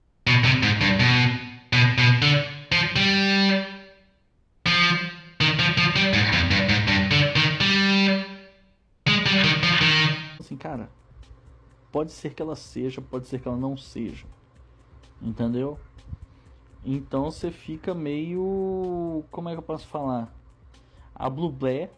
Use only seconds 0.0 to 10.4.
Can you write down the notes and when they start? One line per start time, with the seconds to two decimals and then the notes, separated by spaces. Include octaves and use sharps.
0.27 B2
0.45 C3
0.63 G#2
0.81 G2
1.00 B2
1.73 B2
1.98 B2
2.22 D3
2.72 F3
2.96 G3
4.67 F3
5.41 D#3
5.59 F3
5.78 F3
5.96 G3
6.13 G#2
6.33 F2
6.51 G2
6.69 G#2
6.88 G2
7.11 D3
7.36 D#3
7.61 G3
9.08 G#3
9.26 G3
9.44 D#3
9.63 F3
9.81 D#3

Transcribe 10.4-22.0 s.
assim, cara, pode ser que ela seja, pode ser que ela não seja. Entendeu? Então você fica meio. Como é que eu posso falar? a Blueblé,